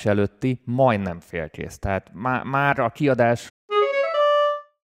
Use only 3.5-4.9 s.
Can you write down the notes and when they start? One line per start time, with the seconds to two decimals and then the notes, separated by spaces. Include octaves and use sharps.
3.71 G#4
3.82 C#5
3.93 C#5
4.03 E5
4.14 D5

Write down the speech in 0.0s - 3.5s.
előtti majdnem félkész. Tehát má, már a kiadás...